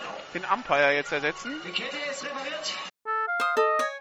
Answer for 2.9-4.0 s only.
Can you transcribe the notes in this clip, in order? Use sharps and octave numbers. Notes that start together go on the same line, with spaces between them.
A4
F5
C5 D#6
A4 D#5
C#5 G#5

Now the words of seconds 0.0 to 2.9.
den Umpire jetzt ersetzen. Die Kette ist repariert.